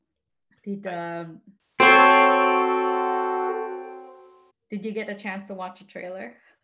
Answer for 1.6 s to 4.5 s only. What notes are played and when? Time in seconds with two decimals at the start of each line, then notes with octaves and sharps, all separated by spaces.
1.80 C4 F#4 A4 C5 C#5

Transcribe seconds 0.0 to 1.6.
Did um